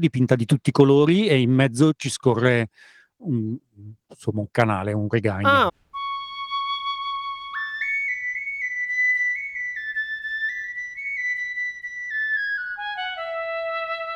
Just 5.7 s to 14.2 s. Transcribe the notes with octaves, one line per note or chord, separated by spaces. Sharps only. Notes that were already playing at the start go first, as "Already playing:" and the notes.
C#6
A6
C#7
B6
C#7
B6
B6
B6
C#7
B6
A6
A6
A6
B6
B6
C#7
B6
B6
B6
B6
A6
G#6
F#6
G#5
F#5
E5